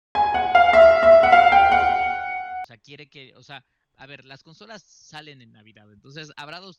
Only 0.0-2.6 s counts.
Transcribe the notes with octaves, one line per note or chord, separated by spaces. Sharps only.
G#5
F#5
F5
E5
E5
F#5
F5
G5
F#5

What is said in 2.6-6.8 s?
sea, quiere que, o sea, a ver, las consolas salen en Navidad, entonces habrá dos